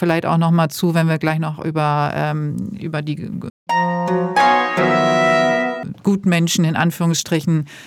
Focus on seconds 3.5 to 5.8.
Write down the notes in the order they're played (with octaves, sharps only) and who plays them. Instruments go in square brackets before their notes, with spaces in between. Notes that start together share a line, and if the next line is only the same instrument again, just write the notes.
[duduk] F3 [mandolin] A#5
[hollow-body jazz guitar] F#3
[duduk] B3 [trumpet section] D#4 C#5 [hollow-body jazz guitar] B4 F5 [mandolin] G#5 C6
[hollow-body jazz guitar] D#3 F3 F#3 [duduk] B3 [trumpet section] A#4 E5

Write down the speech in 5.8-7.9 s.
Gutmenschen in Anführungsstrichen